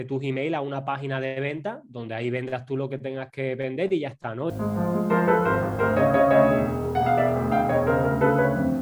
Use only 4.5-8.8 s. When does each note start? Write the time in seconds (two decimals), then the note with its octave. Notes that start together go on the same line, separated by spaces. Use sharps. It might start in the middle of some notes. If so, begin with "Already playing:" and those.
Already playing: G#1
4.59 G#3
4.76 F3
4.93 G#3
5.10 F3 A#4 C5
5.28 F3 A4 B4
5.45 G#1 A#4 C5
5.62 G#1
5.79 D2 A#4 C5
5.96 C#3 C#5 D#5
6.14 C#3 C#5 D#5
6.31 D2 C#5 D#5
6.48 E1
6.65 E1
6.83 E1
6.95 E1 F#5
7.06 F5
7.17 E1 D5 E5
7.35 D2
7.51 E1 F5 G5
7.69 E1 C#5 D#5
7.86 C#3 A#4 C5
8.04 D2 A#4
8.21 C#3 A4 B4
8.38 D2 B4 C#5
8.56 F2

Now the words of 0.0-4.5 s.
tus emails a una página de venta, donde ahí vendas tú lo que tengas que vender y ya está, ¿no?